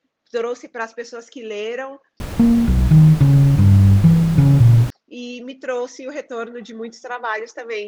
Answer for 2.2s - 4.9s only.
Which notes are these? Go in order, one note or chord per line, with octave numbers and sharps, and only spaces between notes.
A#3
B1
D#3
C#3
G2
E3
C#3
A#2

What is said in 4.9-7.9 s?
e me trouxe o retorno de muitos trabalhos também.